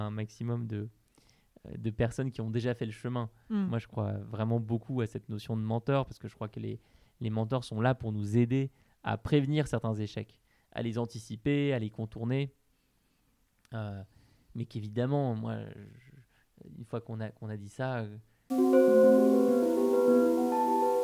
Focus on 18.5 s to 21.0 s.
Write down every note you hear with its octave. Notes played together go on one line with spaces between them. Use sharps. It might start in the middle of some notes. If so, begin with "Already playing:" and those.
Already playing: C4
F#4
C5
A3
C4
G4
B4
B3
E4
G4
B4
B3
E4
F#5
A5
G4
B4